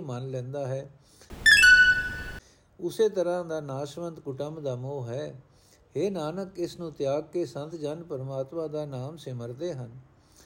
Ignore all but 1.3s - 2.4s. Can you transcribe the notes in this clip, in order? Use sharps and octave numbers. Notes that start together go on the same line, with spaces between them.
A6
G#6
E7
F#6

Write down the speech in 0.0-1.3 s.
ਮੰਨ ਲੈਂਦਾ ਹੈ।